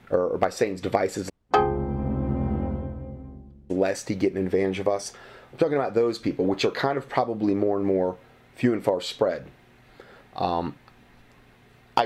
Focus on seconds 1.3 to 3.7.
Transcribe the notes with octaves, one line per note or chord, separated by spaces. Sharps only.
F1 C#2 F3 C4 G#4 G5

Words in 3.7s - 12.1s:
lest he get an advantage of us. I'm talking about those people which are kind of probably more and more few and far spread. Um, I